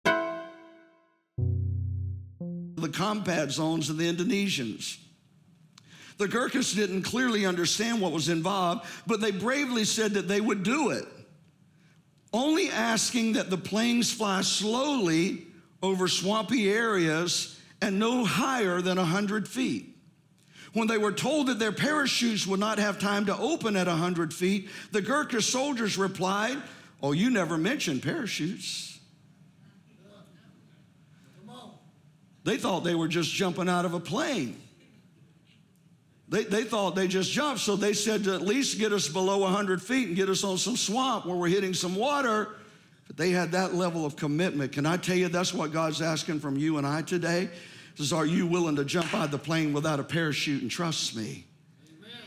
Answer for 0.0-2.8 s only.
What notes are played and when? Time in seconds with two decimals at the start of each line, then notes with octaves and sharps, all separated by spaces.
0.06 E4 C5 F#5
1.38 F#2 B2
2.41 F3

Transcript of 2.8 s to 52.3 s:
the combat zones of the Indonesians. The Gurkhas didn't clearly understand what was involved, but they bravely said that they would do it, only asking that the planes fly slowly over swampy areas and no higher than 100 feet. When they were told that their parachutes would not have time to open at 100 feet, the Gurkha soldiers replied, Oh, you never mentioned parachutes. They thought they were just jumping out of a plane. They, they thought they just jumped, so they said to at least get us below 100 feet and get us on some swamp where we're hitting some water. But they had that level of commitment. Can I tell you that's what God's asking from you and I today? Is are you willing to jump out of the plane without a parachute and trust me? Amen.